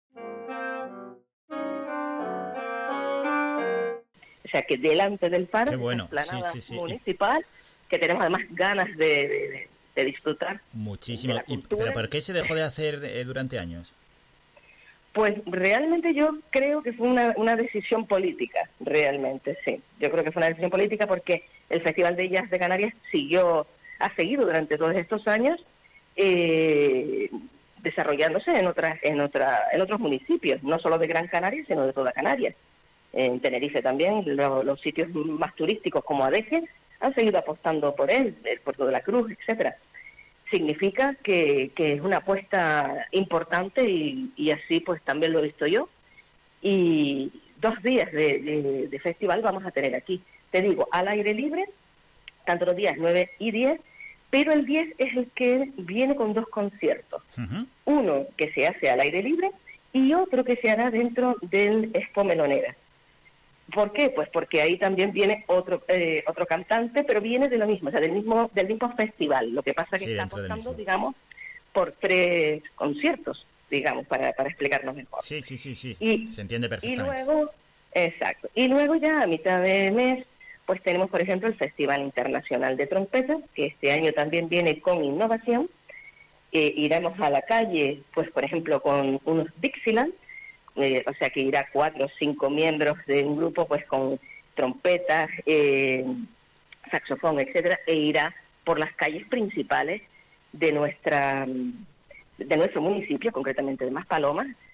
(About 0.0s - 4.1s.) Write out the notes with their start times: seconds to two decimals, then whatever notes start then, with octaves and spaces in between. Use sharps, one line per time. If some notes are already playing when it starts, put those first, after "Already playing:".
0.13 G#2 F3 G#3 A#3 C4
0.47 A#3 C4
0.82 B2 G3
1.50 A2 E3 G3 C#4 D#4
1.85 C4 D4
2.18 F#2 D3 F#3 A3 B3
2.54 A#3 C4
2.88 B2 G#3 B3 C#4
3.22 C4 D4
3.57 G#2 D#3 F#3 A#3 C4